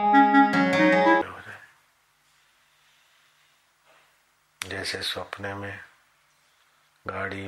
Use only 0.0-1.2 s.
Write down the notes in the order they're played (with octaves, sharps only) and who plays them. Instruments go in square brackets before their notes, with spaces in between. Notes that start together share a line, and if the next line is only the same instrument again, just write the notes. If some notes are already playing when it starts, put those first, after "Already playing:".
Already playing: [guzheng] G#3
[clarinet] C#4
C#4
[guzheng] F#3 [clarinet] C#4
[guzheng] F#3
[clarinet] D#4
[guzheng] G#3
[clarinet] E4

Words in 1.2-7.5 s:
में हो जाए। जैसे सपने में गाड़ी,